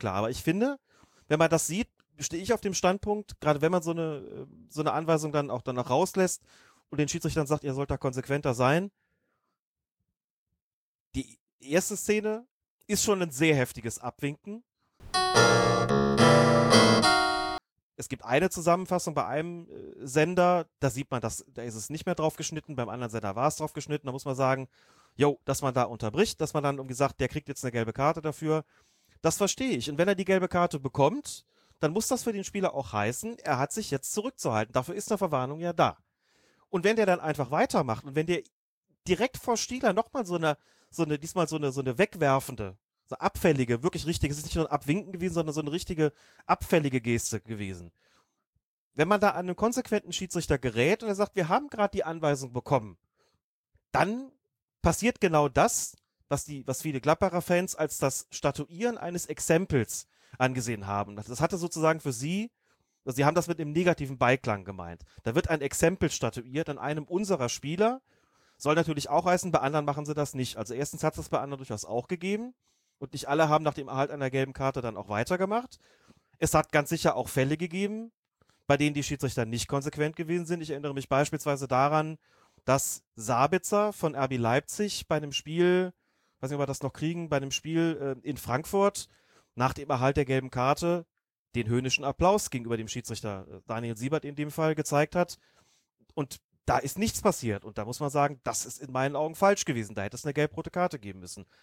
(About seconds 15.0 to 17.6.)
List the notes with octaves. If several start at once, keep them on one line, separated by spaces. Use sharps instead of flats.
F#4
B1 A#2 A#3 A4 G#5
C#2
A#2 D3 E3 G3
A#1 A2 D#3 B4 C5 C#6
D#4 F#4 F5